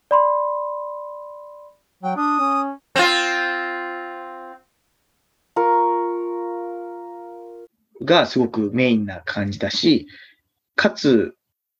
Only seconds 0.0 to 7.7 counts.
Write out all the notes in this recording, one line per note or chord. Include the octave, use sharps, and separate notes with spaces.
D5 B5 C6
F#3 G5
D4 D#6
C#4
C4 F4
F4 A#4 C#6